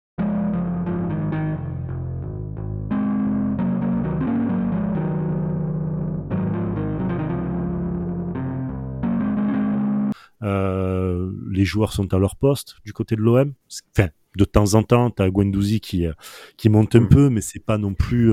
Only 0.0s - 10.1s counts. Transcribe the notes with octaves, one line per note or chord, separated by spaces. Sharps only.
F#1 F3 G#3
F#1 F3
G#2 F3
D#3
G#1
D#3
F1
F1
G#1
G#1
F1 G#3 C4
F1
C3 F#3 A#3
F#3 A#3
C#2
D#3 F#3
C4
G#2 A#3 C#4
F#3 A#3
G#1
F3 G#3
F#1 D#3 F#3
F#1
F#1
F#1
G#2 D#3 F#3
F3
G#1
D#3
C3 F#3
F3
D#3
C#2 F3
F#1
F#1
C3
C2
F1 F#3 A#3
G#3 C4
F1 G#3 C4
C#4
G#3 C4
C#3